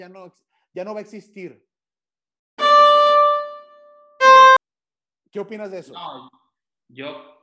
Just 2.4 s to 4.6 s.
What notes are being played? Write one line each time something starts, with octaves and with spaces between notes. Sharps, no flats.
D5
C5